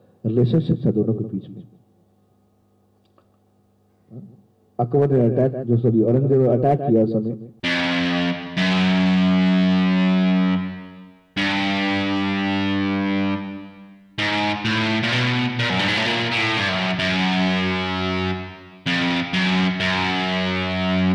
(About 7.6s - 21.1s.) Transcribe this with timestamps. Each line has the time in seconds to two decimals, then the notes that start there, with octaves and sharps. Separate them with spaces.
7.64 F2
8.57 F#2
11.37 G2
14.18 G#2
14.65 A2
15.04 A#2
15.12 B2
15.59 A#2
15.70 F#2
15.79 G2
15.88 G#2
15.97 A2
16.05 A#2
16.31 A#2
16.37 A2
16.57 G2
16.68 F#2
16.99 F#2
18.86 F2
19.34 F#2
19.80 F#2